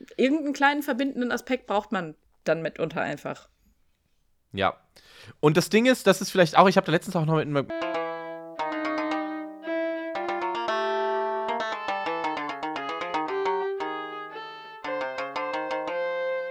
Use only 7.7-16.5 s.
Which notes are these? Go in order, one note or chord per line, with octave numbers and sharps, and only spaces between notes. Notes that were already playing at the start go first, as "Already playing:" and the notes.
Already playing: E4
F3
E3
D#3 D#4
D3
C#3
D3
G3
E4
G3 F4
G3
F#3
A#3
A3 G4
A#3
A3
G#3 A4
G3
E3
D#3
D3
C#3
D#3
C#3 G#4
E3
F3
D#3
D3 G4
F#3
D#3 G#4
A4
D3 C5
C3
C#3
D3 C5
D#3
D#3
F3 C5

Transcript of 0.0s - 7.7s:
irgendeinen kleinen verbindenden Aspekt braucht man dann mitunter einfach. Ja. Und das Ding ist, das ist vielleicht auch, ich habe da letztens auch noch mit,